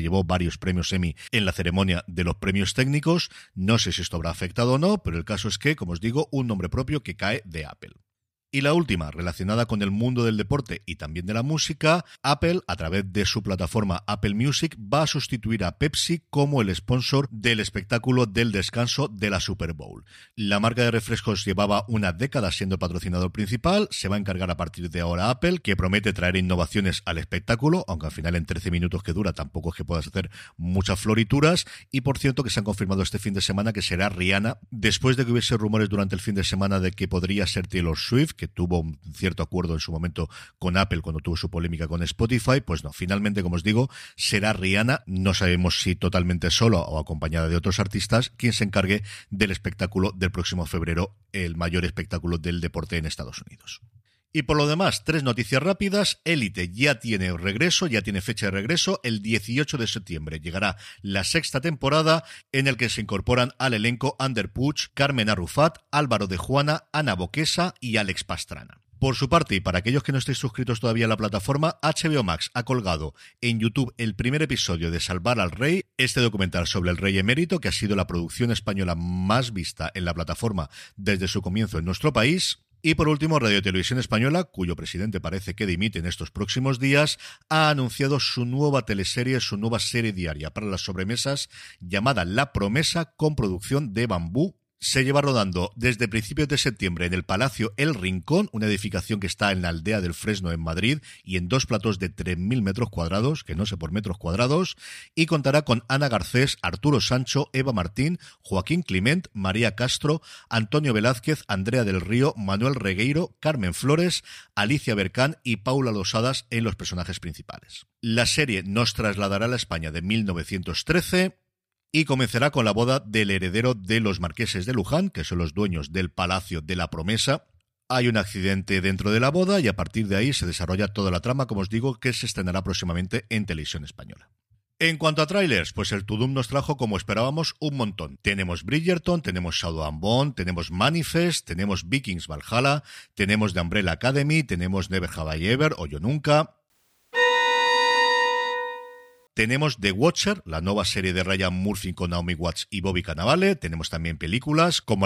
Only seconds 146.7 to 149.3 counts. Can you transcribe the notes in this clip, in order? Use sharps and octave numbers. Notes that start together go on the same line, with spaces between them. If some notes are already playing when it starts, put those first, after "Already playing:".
B4 A#5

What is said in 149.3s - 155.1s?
tenemos The Watcher, la nueva serie de Ryan Murphy con Naomi Watts y Bobby Cannavale. Tenemos también películas como